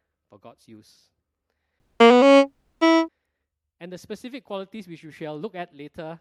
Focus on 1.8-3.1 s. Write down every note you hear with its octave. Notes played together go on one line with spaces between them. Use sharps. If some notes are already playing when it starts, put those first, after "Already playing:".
A#3
B3
C#4
E4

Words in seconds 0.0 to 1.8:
for God's use.